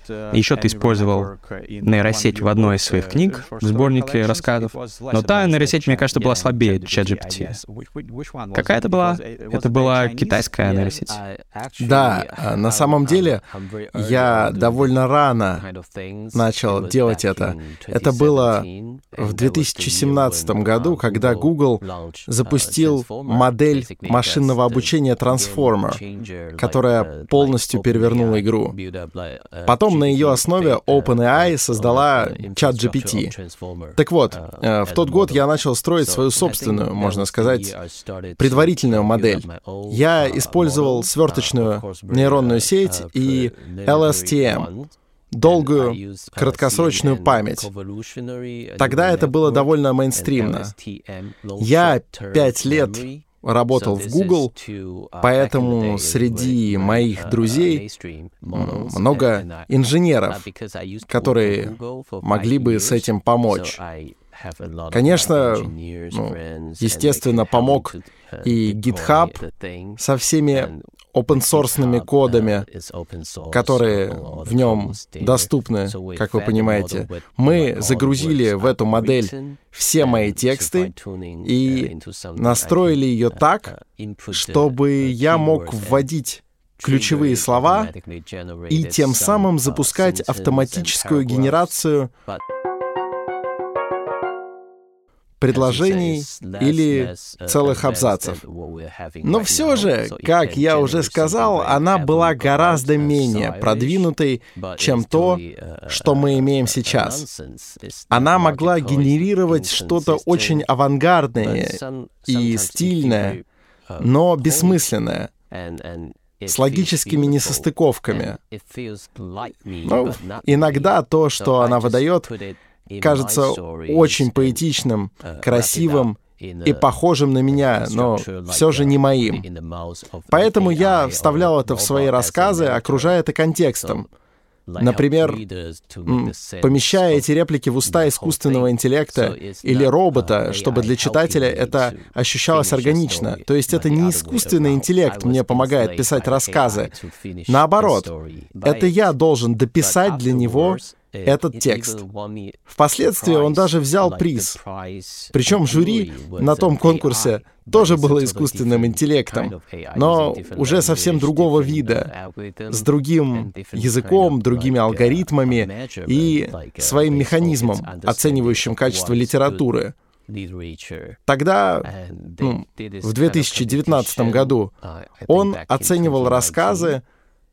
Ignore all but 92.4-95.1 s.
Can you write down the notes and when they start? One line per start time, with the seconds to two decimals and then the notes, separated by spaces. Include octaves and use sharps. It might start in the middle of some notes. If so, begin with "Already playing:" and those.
Already playing: C6
92.49 C5
92.65 F#4
92.81 C5
92.96 F#4 A#5
93.12 C5
93.28 F#4 F#5
93.44 C5
93.59 F#4
93.76 A#4 C#5 D#5
93.91 F#4 C#5
94.07 A#4 C#5 D#5
94.23 F#4 F5